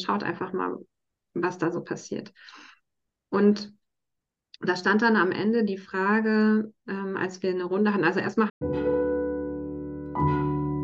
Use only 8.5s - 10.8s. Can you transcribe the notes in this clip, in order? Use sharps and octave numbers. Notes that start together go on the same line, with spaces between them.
D2 D3 F#3 B4
A4
B4
D2 D3 F#3 B5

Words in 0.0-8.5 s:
Schaut einfach mal, was da so passiert. Und da stand dann am Ende die Frage, ähm, als wir eine Runde hatten, also erstmal